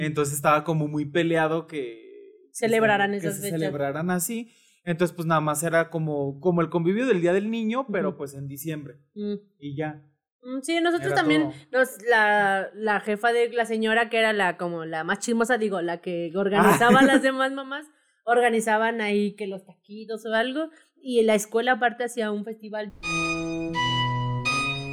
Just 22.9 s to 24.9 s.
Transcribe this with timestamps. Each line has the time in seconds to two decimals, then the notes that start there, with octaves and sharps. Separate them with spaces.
23.03 E3 D#6
23.74 B2 B5
24.45 C#3 D#6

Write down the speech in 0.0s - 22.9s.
entonces estaba como muy peleado que Celebraran que esas se fechas. celebraran así. Entonces, pues nada más era como como el convivio del Día del Niño, pero pues en diciembre Mm. y ya. Mm, Sí, nosotros Era también, todo. nos, la, la jefa de la señora, que era la como la más chismosa, digo, la que organizaba a las demás mamás, organizaban ahí que los taquitos o algo, y la escuela aparte hacía un festival.